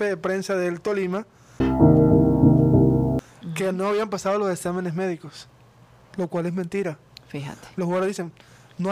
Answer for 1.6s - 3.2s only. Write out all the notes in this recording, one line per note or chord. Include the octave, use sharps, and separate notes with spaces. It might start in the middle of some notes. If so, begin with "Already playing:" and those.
Already playing: C2
C3 D#3 A#3
C2
C3 D#3 A#3
C2